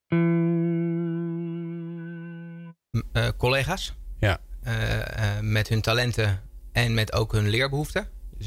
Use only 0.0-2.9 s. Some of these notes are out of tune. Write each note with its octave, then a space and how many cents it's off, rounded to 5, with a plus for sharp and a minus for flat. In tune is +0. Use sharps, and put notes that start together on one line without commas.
E3 +35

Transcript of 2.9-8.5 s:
collega's. Ja. met hun talenten en met ook hun leerbehoeften. Dus